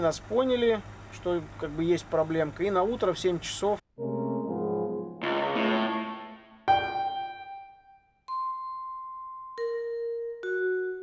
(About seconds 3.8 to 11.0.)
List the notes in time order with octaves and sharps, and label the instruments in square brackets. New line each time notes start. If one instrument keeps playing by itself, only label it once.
[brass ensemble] C3 G#3 A3 C#4 A#4
G#2 F3 F#3 B3 G#4
[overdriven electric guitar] C#2
A2
[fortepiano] G5
[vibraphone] C6
A#4
F#4